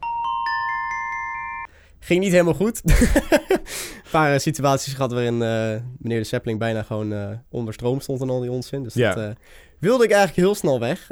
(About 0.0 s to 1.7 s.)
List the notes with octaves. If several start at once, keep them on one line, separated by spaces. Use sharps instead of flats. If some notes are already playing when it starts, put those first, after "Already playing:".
A#5
C6
A6
C7
C7
C7
D7